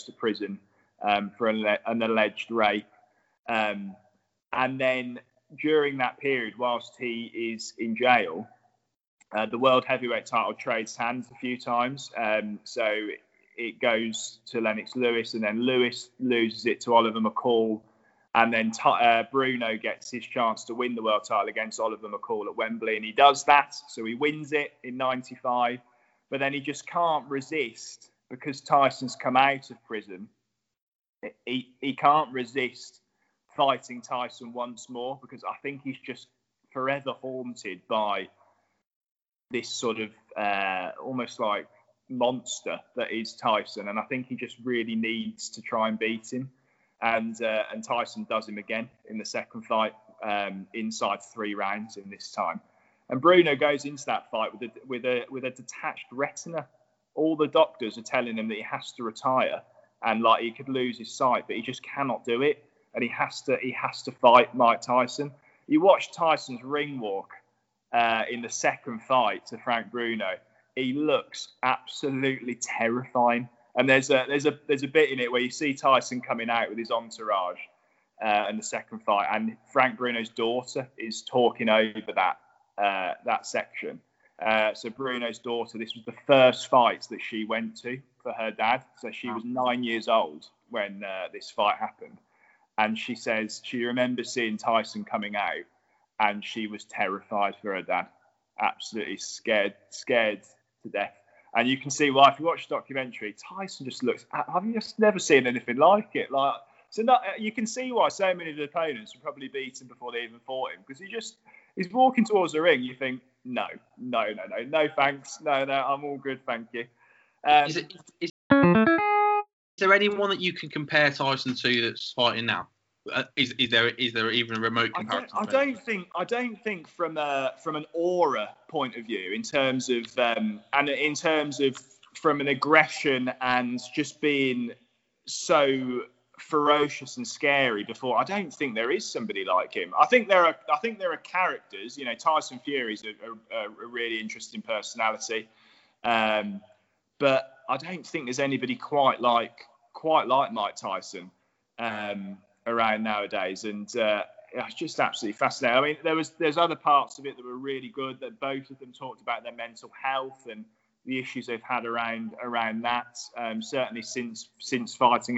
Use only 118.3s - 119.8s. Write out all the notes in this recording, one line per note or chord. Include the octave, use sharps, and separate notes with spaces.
C#4
F3
A3
E4
G#4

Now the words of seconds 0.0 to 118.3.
to prison um, for an, an, alleged rape. Um, and then during that period, whilst he is in jail, uh, the world heavyweight title trades hands a few times. Um, so it goes to Lennox Lewis, and then Lewis loses it to Oliver McCall. And then uh, Bruno gets his chance to win the world title against Oliver McCall at Wembley, and he does that. So he wins it in '95, but then he just can't resist because Tyson's come out of prison. He he can't resist fighting Tyson once more because I think he's just forever haunted by this sort of uh, almost like monster that is Tyson, and I think he just really needs to try and beat him. And uh, and Tyson does him again in the second fight, um, inside three rounds in this time. And Bruno goes into that fight with a with a with a detached retina. All the doctors are telling him that he has to retire and like he could lose his sight, but he just cannot do it. And he has to he has to fight Mike Tyson. You watch Tyson's ring walk uh, in the second fight to Frank Bruno, he looks absolutely terrifying. And there's a there's a there's a bit in it where you see Tyson coming out with his entourage uh, in the second fight, and Frank Bruno's daughter is talking over that uh, that section. Uh, so Bruno's daughter, this was the first fight that she went to for her dad. So she was nine years old when uh, this fight happened, and she says she remembers seeing Tyson coming out and she was terrified for her dad, absolutely scared, scared to death. And you can see why if you watch the documentary, Tyson just looks. I've just never seen anything like it. Like so, not, you can see why so many of the opponents would probably beat him before they even fought him because he just he's walking towards the ring. You think, no, no, no, no, no, thanks, no, no, I'm all good, thank you. Um, is, it, is